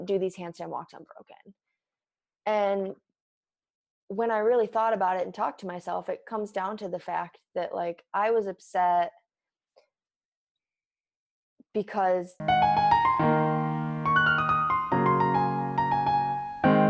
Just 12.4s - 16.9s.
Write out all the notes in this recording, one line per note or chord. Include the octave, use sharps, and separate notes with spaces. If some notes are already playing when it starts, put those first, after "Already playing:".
Already playing: D#3 G#3
F#5
G#5
G#5
A#5
C6
D#3 A#3
C#6
F#6
F6
D#6
D#6
C6
C#3 F#3 A#3 A#5
C6
A#5
G#5
A#5
G#5
G#5
D#3 G#3 C4